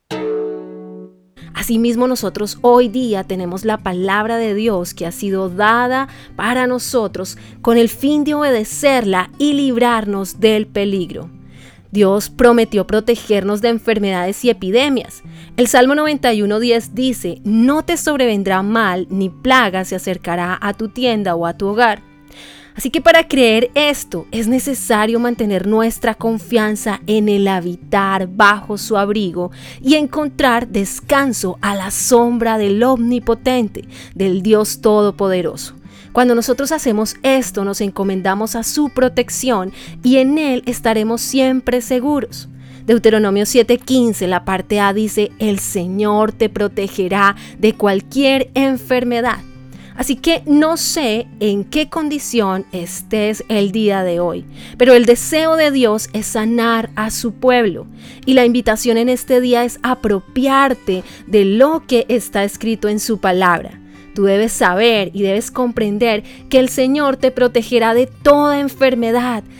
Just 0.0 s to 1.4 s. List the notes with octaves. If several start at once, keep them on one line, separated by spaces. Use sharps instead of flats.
F#3 D#4 A4